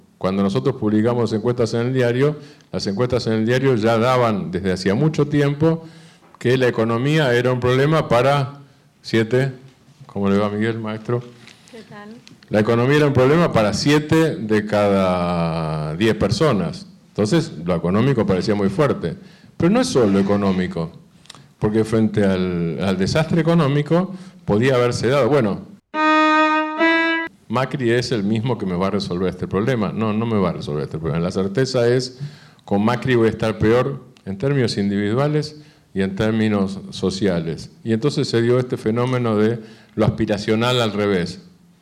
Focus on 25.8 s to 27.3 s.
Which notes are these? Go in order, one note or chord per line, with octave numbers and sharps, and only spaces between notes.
D#4
E4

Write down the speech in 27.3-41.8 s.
Macri es el mismo que me va a resolver este problema. No, no me va a resolver este problema. La certeza es, con Macri voy a estar peor en términos individuales y en términos sociales. Y entonces se dio este fenómeno de lo aspiracional al revés.